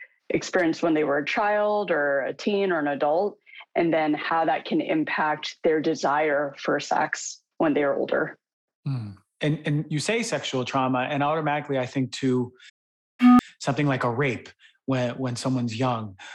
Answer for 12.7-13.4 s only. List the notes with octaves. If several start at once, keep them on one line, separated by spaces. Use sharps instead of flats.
B3